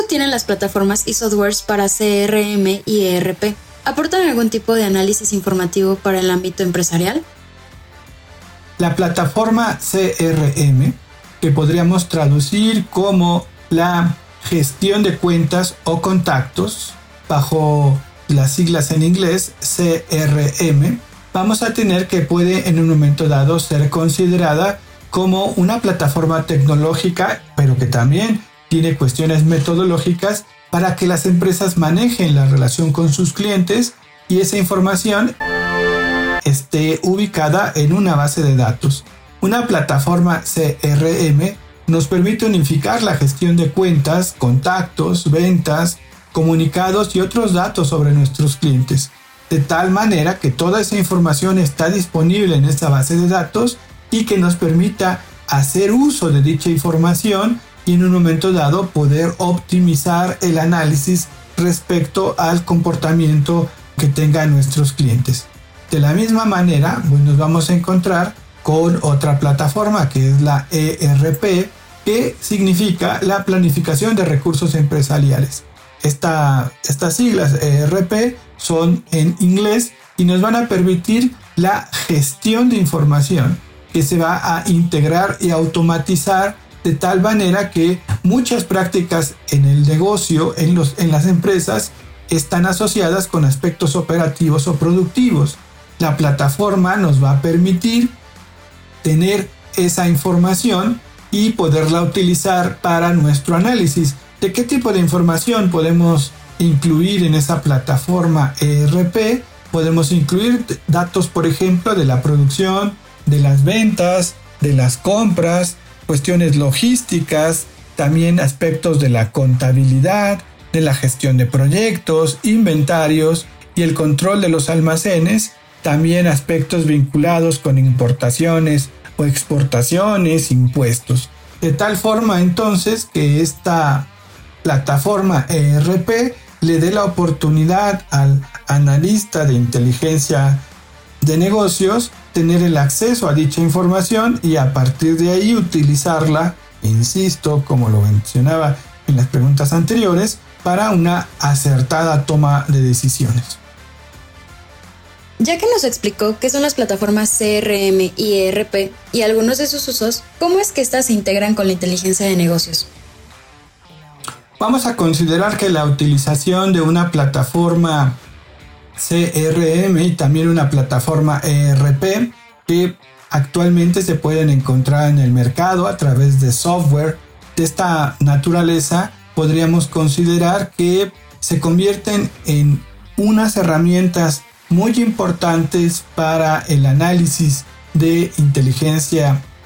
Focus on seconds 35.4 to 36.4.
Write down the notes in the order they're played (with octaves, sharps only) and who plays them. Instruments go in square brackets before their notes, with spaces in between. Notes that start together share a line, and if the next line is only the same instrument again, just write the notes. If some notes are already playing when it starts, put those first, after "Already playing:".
Already playing: [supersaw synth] F3 C4 A4 D5 [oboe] A5
[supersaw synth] F3 C4 F4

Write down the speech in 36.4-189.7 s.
esté ubicada en una base de datos. Una plataforma CRM nos permite unificar la gestión de cuentas, contactos, ventas, comunicados y otros datos sobre nuestros clientes, de tal manera que toda esa información está disponible en esta base de datos y que nos permita hacer uso de dicha información y en un momento dado poder optimizar el análisis respecto al comportamiento que tengan nuestros clientes. De la misma manera, pues nos vamos a encontrar con otra plataforma que es la ERP, que significa la planificación de recursos empresariales. Esta, estas siglas ERP son en inglés y nos van a permitir la gestión de información que se va a integrar y automatizar de tal manera que muchas prácticas en el negocio, en, los, en las empresas, están asociadas con aspectos operativos o productivos. La plataforma nos va a permitir tener esa información y poderla utilizar para nuestro análisis. ¿De qué tipo de información podemos incluir en esa plataforma ERP? Podemos incluir datos, por ejemplo, de la producción, de las ventas, de las compras, cuestiones logísticas, también aspectos de la contabilidad, de la gestión de proyectos, inventarios y el control de los almacenes, también aspectos vinculados con importaciones o exportaciones, impuestos. De tal forma entonces que esta plataforma ERP le dé la oportunidad al analista de inteligencia de negocios tener el acceso a dicha información y a partir de ahí utilizarla, insisto, como lo mencionaba en las preguntas anteriores, para una acertada toma de decisiones. Ya que nos explicó qué son las plataformas CRM y ERP y algunos de sus usos, ¿cómo es que éstas se integran con la inteligencia de negocios? vamos a considerar que la utilización de una plataforma CRM y también una plataforma ERP que actualmente se pueden encontrar en el mercado a través de software. De esta naturaleza, podríamos considerar que se convierten en unas herramientas muy importantes para el análisis de inteligencia